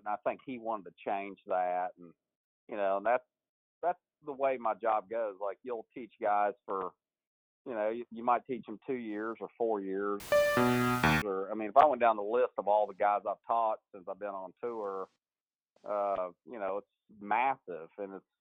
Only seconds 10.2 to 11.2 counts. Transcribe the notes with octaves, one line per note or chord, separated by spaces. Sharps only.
D5
B2
D#2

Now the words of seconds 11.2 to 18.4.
Or, I mean, if I went down the list of all the guys I've taught since I've been on tour, uh, you know, it's massive and it's,